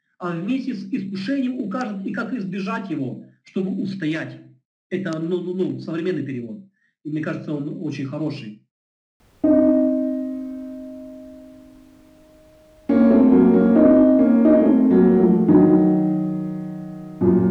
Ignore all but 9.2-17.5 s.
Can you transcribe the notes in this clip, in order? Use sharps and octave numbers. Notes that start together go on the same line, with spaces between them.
C4 D#4
A#3 C#4
A3 C4
F#3 A#3
A#3 C#4
C4 D#4
A#3 C#4
D#4
C#4
A3 C4
F#3 A#3
F#3
F3 A3
D#3 F#3
F#2 A#2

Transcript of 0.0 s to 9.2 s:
а вместе с искушением укажет и как избежать его, чтобы устоять. Это ну, ну, ну, современный перевод. И мне кажется, он очень хороший.